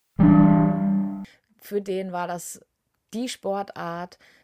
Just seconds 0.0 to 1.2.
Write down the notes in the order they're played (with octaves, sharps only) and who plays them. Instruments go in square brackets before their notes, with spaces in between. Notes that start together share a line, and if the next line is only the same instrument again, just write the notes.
[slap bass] E3 G3 D4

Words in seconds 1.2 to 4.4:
Für den war das die Sportart,